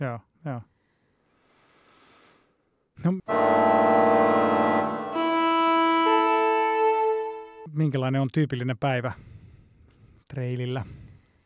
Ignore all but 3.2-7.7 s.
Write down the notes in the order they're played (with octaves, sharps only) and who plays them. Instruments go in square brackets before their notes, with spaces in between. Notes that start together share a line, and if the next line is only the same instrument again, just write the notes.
[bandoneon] G2 A#2 D#3 A3 E5
[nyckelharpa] E4
[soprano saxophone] A4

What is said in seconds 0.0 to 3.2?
joo, joo. No